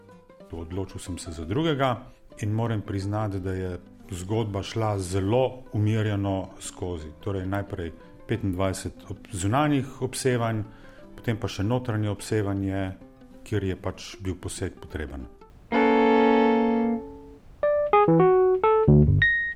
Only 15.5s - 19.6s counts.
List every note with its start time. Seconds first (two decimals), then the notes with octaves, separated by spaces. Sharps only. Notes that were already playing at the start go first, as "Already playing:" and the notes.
15.72 A#3 C#4 A4 B4
17.63 D5
17.93 G#4
18.08 E3
18.20 F#4
18.64 A4
18.88 D2
19.07 G1
19.22 A#6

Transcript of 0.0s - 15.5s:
Odločil sem se za drugega in moram priznati, da je zgodba šla zelo umirjeno skozi. Torej, najprej 25 zunanjih obsevanj, potem pa še notranje obsevanje, kjer je pač bil poseg potreben.